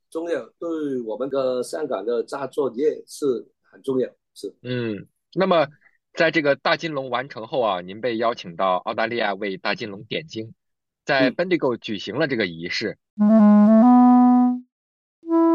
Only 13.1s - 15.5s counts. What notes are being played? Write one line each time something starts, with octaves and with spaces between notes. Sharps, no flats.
G#3
A3
G#3
A3
B3
E4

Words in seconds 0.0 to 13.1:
重要，对我们的香港的扎作业是很重要，是。嗯，那么在这个大金龙完成后啊，您被邀请到澳大利亚为大金龙点睛，在嗯 Bendigo 举行了这个仪式。